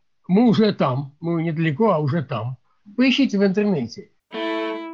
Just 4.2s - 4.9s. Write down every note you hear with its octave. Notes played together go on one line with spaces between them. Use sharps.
A3 E4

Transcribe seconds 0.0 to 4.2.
Мы уже там, мы недалеко, а уже там. Поищите в интернете.